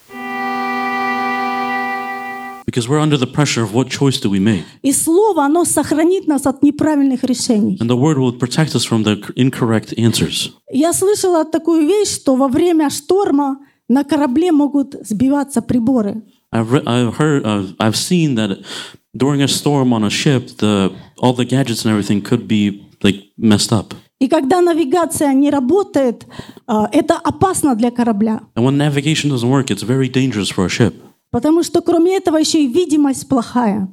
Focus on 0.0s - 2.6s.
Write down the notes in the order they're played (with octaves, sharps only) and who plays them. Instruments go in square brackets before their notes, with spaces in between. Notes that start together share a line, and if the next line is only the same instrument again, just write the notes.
[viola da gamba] B3 G4